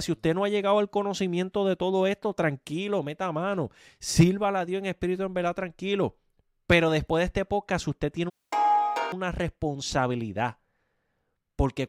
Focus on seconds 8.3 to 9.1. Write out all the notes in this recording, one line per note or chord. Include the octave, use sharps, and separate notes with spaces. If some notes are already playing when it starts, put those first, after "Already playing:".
A#3 G#4
C3 A#4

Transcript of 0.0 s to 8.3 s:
si usted no ha llegado al conocimiento de todo esto, tranquilo, meta mano. Sírvala a Dios en espíritu en verdad, tranquilo. Pero después de este podcast, usted tiene